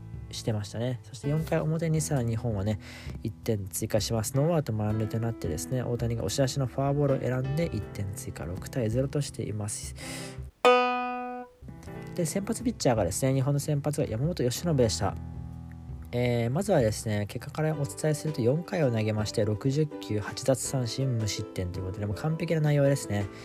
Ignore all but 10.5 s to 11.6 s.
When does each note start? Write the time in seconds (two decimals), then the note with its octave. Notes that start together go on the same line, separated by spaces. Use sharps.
10.65 B3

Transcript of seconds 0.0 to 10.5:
してましたね。そして4回表にさらに日本はね 1点追加します。ノーアウト満塁となってですね大谷が押し出しのフォアボールを選んで1点追加6対0としています。